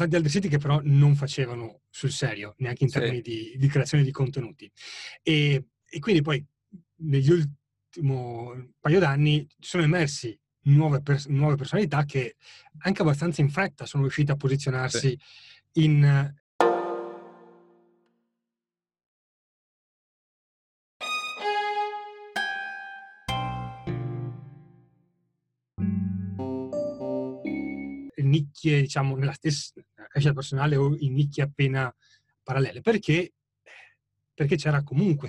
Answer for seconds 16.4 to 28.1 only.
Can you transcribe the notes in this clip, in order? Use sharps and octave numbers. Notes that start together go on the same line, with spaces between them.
F3 G3 A#3
D#6
G#4
G5 G#5
B1 C5 G5
B2 D3 F3
G2 F#3 G#3
C3
A#1 D5
C3
C#2 D#4 C#7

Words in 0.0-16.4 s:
tanti altri siti che però non facevano sul serio, neanche in termini sì. di, di, creazione di contenuti. E, e quindi poi negli ultimi paio d'anni sono emersi nuove, pers- nuove, personalità che anche abbastanza in fretta sono riuscite a posizionarsi sì. in,